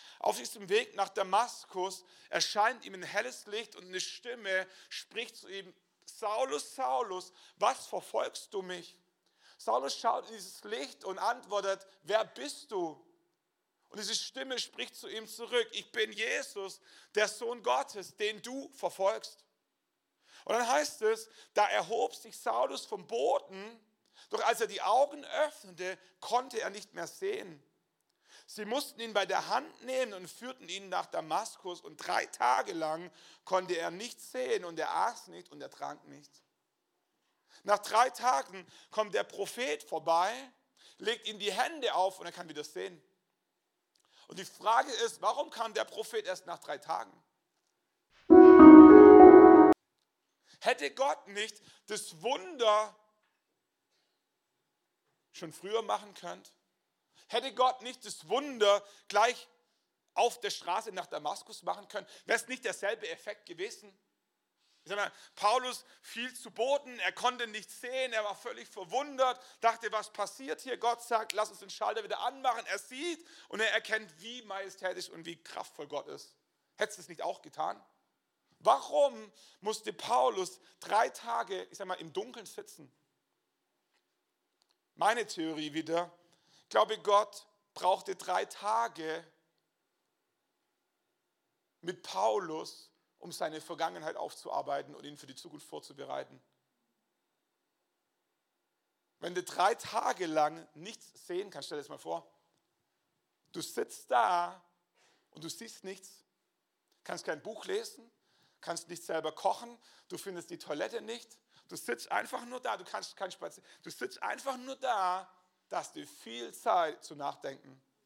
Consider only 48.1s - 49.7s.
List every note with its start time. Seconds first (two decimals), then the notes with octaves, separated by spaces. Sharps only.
48.30 E4 F#4
48.59 D#4
48.90 G#4
49.20 E4 F#4
49.56 D#4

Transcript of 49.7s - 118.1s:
Hätte Gott nicht das Wunder schon früher machen können? Hätte Gott nicht das Wunder gleich auf der Straße nach Damaskus machen können? Wäre es nicht derselbe Effekt gewesen? Ich sag mal, Paulus fiel zu Boden, er konnte nichts sehen, er war völlig verwundert, dachte, was passiert hier? Gott sagt, lass uns den Schalter wieder anmachen. Er sieht und er erkennt, wie majestätisch und wie kraftvoll Gott ist. Hättest du es nicht auch getan? Warum musste Paulus drei Tage, ich sag mal, im Dunkeln sitzen? Meine Theorie wieder, ich glaube, Gott brauchte drei Tage mit Paulus, um seine Vergangenheit aufzuarbeiten und ihn für die Zukunft vorzubereiten. Wenn du drei Tage lang nichts sehen kannst, stell dir das mal vor. Du sitzt da und du siehst nichts, kannst kein Buch lesen, kannst nicht selber kochen, du findest die Toilette nicht, du sitzt einfach nur da, du kannst kein Spazieren, du sitzt einfach nur da, dass du viel Zeit zu nachdenken,